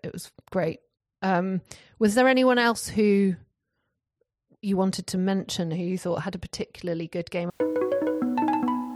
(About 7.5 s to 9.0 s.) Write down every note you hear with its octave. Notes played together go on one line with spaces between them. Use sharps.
D#4 B4
B4
F#4
C#5
D#4
B4
B3
A5
D#4
G#5
A5
B3
B5